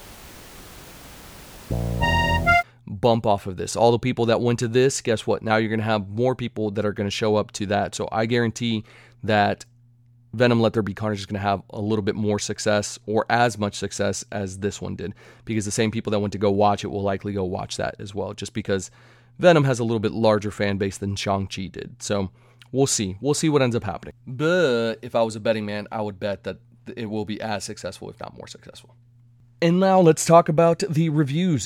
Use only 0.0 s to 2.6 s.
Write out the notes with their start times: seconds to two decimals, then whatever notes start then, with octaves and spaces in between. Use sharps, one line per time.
1.70 A#1
2.02 F1 E2 A#5
2.46 F5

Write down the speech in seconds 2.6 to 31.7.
bump off of this. All the people that went to this, guess what? Now you're going to have more people that are going to show up to that. So I guarantee that Venom Let There Be Carnage is going to have a little bit more success or as much success as this one did because the same people that went to go watch it will likely go watch that as well just because Venom has a little bit larger fan base than Shang-Chi did. So we'll see. We'll see what ends up happening. But if I was a betting man, I would bet that it will be as successful, if not more successful. And now let's talk about the reviews.